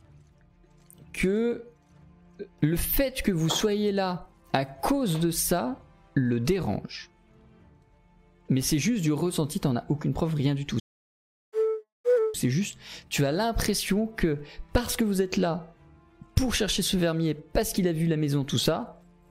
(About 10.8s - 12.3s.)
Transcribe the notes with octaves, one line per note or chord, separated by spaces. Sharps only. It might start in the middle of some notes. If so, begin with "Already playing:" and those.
A4
B4
A4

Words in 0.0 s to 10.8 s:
que le fait que vous soyez là à cause de ça le dérange. Mais c'est juste du ressenti, t'en as aucune preuve, rien du tout.